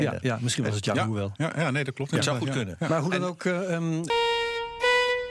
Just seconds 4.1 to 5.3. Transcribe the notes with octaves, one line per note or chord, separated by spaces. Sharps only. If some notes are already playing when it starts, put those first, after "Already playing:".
Already playing: A#4
B4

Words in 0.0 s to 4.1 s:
Ja, ja, misschien was het Ja, Yahoo wel. ja, ja, nee, dat klopt. Het zou goed kunnen. Maar hoe dan ook, eh, ehm, eh,